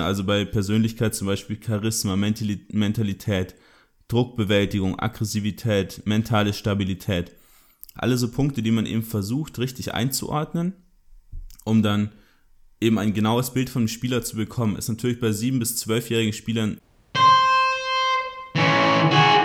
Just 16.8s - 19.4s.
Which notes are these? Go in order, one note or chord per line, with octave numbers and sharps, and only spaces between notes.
C5
E3 C#4
F#4 G#4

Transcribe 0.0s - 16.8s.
Also bei Persönlichkeit zum Beispiel Charisma, Mentalität, Druckbewältigung, Aggressivität, mentale Stabilität. Alle so Punkte, die man eben versucht richtig einzuordnen, um dann eben ein genaues Bild vom Spieler zu bekommen, ist natürlich bei sieben bis zwölfjährigen Spielern